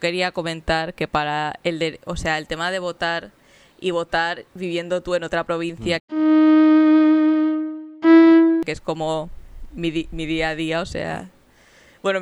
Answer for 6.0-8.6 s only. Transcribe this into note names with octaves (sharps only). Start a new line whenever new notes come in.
D#4
E4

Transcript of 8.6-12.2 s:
que es como mi, di- mi día a día, o sea, bueno,